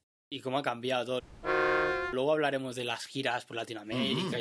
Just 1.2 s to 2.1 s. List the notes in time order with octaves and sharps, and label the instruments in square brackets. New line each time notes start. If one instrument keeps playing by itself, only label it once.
[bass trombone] D#3 [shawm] F4 [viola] F#4 [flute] C5